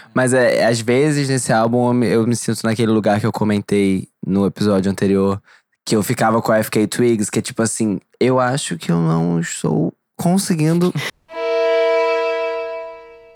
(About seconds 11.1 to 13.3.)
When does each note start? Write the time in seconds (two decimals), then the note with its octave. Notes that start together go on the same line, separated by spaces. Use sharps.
11.31 E4 A#4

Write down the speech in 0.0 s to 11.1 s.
Mas é, às vezes nesse álbum eu me, sinto naquele lugar que eu comentei no episódio anterior, que eu ficava com a FK Twigs, que é tipo assim, eu acho que eu não estou conseguindo